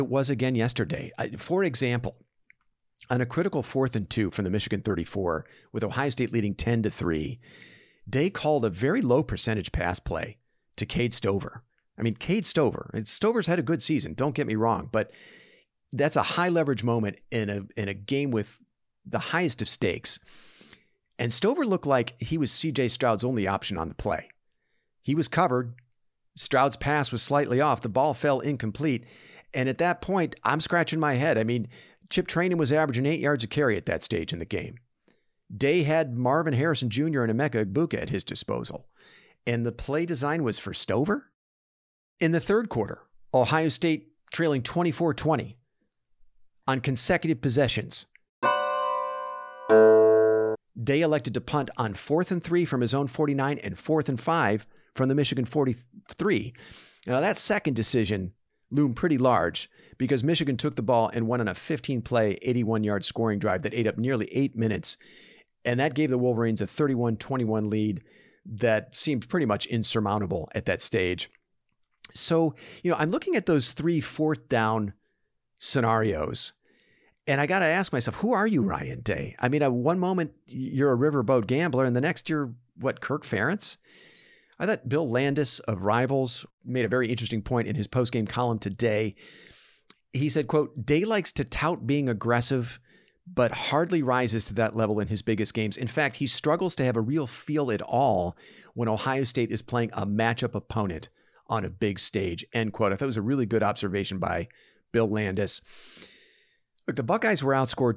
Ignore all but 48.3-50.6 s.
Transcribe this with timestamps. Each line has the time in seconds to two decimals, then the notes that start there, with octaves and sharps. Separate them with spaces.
48.43 C5 D5 F#5 B5
49.69 A2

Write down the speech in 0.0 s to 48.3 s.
it was again yesterday. For example, on a critical fourth and two from the Michigan 34, with Ohio State leading 10 to three, Day called a very low percentage pass play to Cade Stover. I mean, Cade Stover. Stover's had a good season. Don't get me wrong, but that's a high leverage moment in a in a game with the highest of stakes and Stover looked like he was CJ Stroud's only option on the play. He was covered. Stroud's pass was slightly off. The ball fell incomplete. And at that point, I'm scratching my head. I mean, Chip Trayanum was averaging eight yards a carry at that stage in the game. Day had Marvin Harrison Jr. and Emeka Egbuka at his disposal. And the play design was for Stover? In the third quarter, Ohio State trailing 24 20 on consecutive possessions.